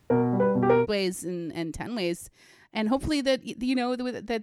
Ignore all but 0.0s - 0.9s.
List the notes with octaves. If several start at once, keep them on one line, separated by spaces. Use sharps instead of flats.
B2 A#4
G3
B4
B2
G4
A#4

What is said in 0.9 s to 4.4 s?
ways and and ten ways. And hopefully that you know that